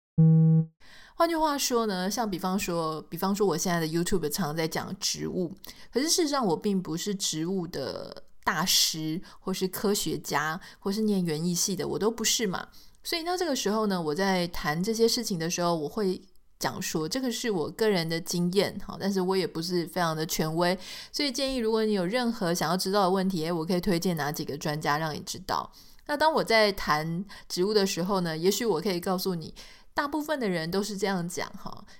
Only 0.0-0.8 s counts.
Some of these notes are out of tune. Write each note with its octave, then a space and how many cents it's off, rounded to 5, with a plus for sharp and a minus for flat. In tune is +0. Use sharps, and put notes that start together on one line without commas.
E3 -45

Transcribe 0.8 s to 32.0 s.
换句话说呢，像比方说，比方说我现在的 YouTube 常常在讲植物，可是事实上我并不是植物的大师，或是科学家，或是念园艺系的，我都不是嘛。所以那，这个时候呢，我在谈这些事情的时候，我会。讲说这个是我个人的经验，哈，但是我也不是非常的权威，所以建议如果你有任何想要知道的问题，诶，我可以推荐哪几个专家让你知道。那当我在谈植物的时候呢，也许我可以告诉你，大部分的人都是这样讲，哈。